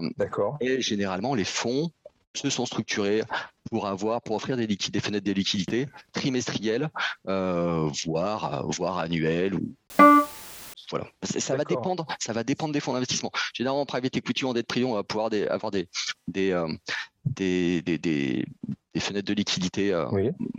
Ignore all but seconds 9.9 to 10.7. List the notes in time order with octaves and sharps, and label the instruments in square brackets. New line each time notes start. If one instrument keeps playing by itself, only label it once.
[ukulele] D4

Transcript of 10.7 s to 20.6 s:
voilà. Ça va dépendre, ça va dépendre des fonds d'investissement. Généralement, en private equity ou en dette privée, on va pouvoir des, avoir des des, euh, des, des, des, fenêtres de liquidité euh,